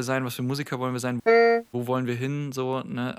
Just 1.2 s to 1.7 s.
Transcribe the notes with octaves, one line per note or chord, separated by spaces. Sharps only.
A#3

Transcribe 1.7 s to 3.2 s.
wo wollen wir hin, so, ne?